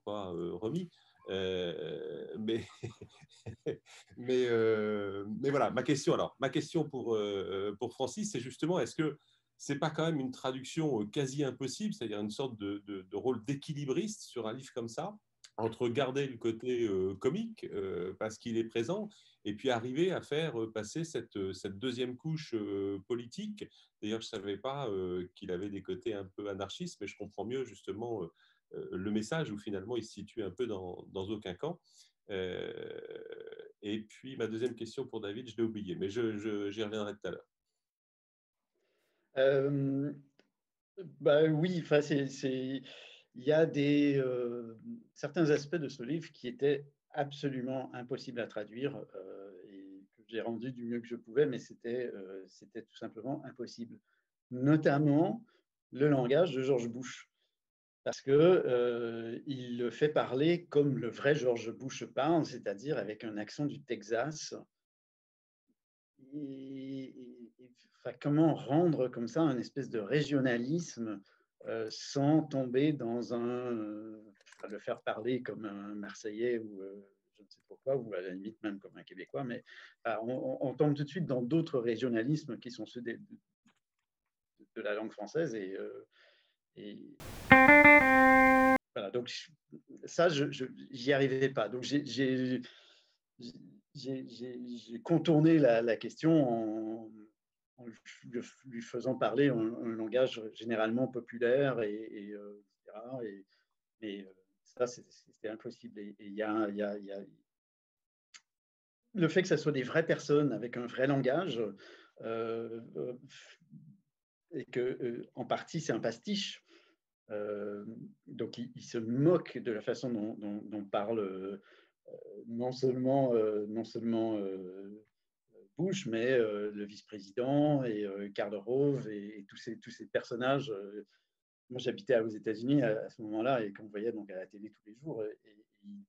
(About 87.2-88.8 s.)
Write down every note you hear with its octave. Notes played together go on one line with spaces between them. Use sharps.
C4
D4
D4
C4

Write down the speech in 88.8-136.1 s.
voilà, donc ça, je n'y arrivais pas. Donc j'ai contourné la, question en, lui faisant parler un, langage généralement populaire et et, mais euh, ça, c'était impossible. Et il y a, le fait que ce soit des vraies personnes avec un vrai langage, euh, euh, et que en partie c'est un pastiche. donc il, se moque de la façon dont, parle non seulement, non seulement Bush, mais le vice-président et Karl Rove et, tous, ces, tous ces personnages moi, j'habitais aux États-Unis à, ce moment-là et qu'on voyait donc à la télé tous les jours, et, ils